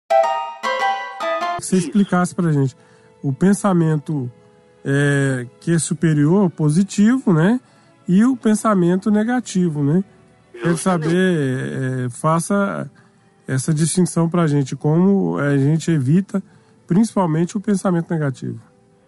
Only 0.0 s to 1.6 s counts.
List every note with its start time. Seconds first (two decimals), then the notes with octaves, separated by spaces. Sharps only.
0.10 E5 G5
0.23 A#5 D#6
0.63 C5 C#5 B5
0.79 B4 C#5 G5 B5
1.20 E4 A5 D#6
1.41 F4 C6